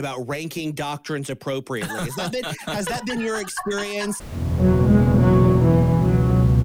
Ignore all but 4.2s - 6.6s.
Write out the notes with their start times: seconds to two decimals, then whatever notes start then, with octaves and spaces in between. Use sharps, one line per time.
4.31 F#1 E2 B2
4.60 F#3
4.88 G#3
5.17 F#3
5.60 E3
6.03 C#2 B2 F#3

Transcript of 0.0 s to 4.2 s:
about ranking doctrines appropriately. Has that been, has that been your experience